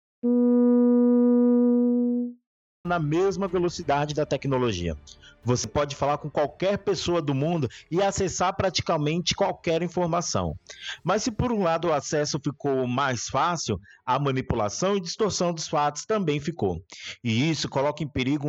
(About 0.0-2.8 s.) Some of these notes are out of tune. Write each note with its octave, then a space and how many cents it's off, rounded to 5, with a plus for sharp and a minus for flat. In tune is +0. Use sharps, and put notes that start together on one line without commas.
B3 -30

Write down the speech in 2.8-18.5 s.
na mesma velocidade da tecnologia. Você pode falar com qualquer pessoa do mundo e acessar praticamente qualquer informação. Mas se por um lado o acesso ficou mais fácil, a manipulação e distorção dos fatos também ficou. E isso coloca em perigo